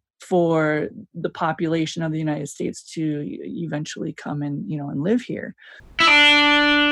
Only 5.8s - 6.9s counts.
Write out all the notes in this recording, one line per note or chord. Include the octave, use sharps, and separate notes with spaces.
E4
D4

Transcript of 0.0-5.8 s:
for the population of the United States to eventually come and you know and live here.